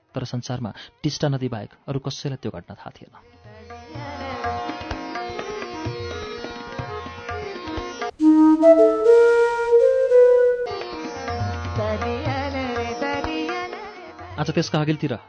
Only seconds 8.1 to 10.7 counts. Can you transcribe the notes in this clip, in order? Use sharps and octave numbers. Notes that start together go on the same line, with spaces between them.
D#4
E5
A4
A#4
C5
B4